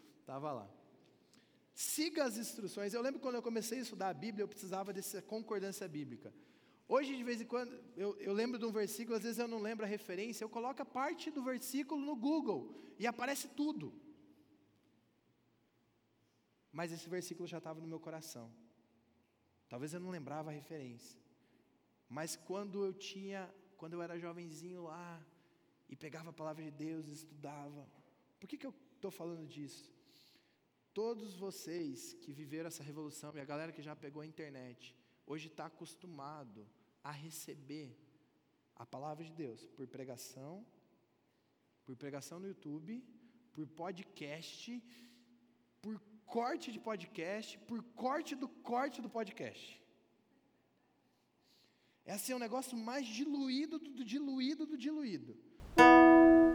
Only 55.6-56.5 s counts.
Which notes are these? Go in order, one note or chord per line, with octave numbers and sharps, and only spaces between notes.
B3 E4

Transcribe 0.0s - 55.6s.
estava lá. Siga as instruções. Eu lembro quando eu comecei a estudar a Bíblia, eu precisava dessa concordância bíblica. Hoje, de vez em quando, eu, eu, lembro de um versículo, às vezes eu não lembro a referência, eu coloco a parte do versículo no Google e aparece tudo. Mas esse versículo já estava no meu coração. Talvez eu não lembrava a referência. Mas quando eu tinha, quando eu era jovenzinho lá, e pegava a palavra de Deus e estudava. Por que, que eu estou falando disso? Todos vocês que viveram essa revolução, e a galera que já pegou a internet, hoje está acostumado a receber a palavra de Deus por pregação, por pregação no YouTube, por podcast, por corte de podcast, por corte do corte do podcast. É assim, é um negócio mais diluído do, do diluído do diluído.